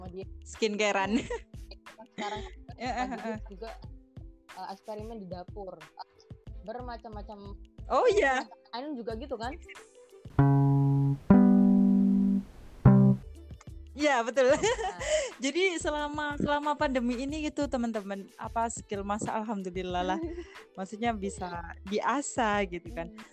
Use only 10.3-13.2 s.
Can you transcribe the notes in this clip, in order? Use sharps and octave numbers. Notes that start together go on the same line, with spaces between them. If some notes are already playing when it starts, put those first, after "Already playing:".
C#3
G3 B3
C3 G3